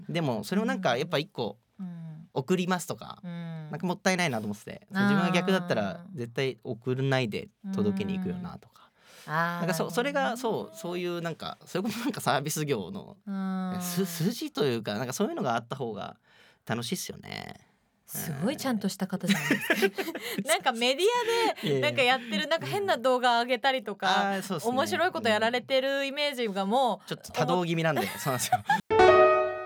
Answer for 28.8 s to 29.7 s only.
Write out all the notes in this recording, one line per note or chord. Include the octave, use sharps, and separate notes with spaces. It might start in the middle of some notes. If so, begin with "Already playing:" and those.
A4
F#4
D#5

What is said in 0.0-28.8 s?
でもそれをなんかやっぱ一個うん。送りますとか、うん。なんかもったいないなと思ってて。自分が逆だったら絶対送らないで届けに行くよなとか、なんかそそれがなそうそういうなんかそれこそなんかサービス業の筋というかなんかそういうのがあった方が楽しいっすよね。すごいちゃんとした方じゃないですか。なんかメディアでなんかやってるなんか変な動画上げたりとか、面白いことやられてるイメージがもうちょっと多動気味なんで そうなんです